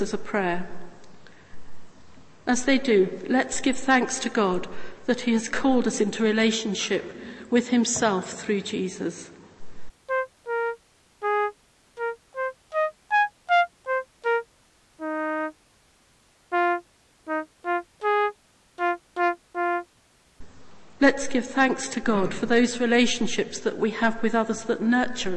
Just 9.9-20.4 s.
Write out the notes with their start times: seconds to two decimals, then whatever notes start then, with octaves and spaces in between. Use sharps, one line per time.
10.10 C5
10.48 A#4
11.23 G#4
11.99 A#4
12.37 C5
12.74 D#5
13.12 G#5
13.50 F5
13.88 C5
14.26 A#4
15.01 D#4
16.53 F4
17.28 D#4
17.66 F4
18.04 G#4
18.80 F4
19.18 F4
19.56 F4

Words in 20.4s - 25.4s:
Let's give thanks to God for those relationships that we have with others that nurture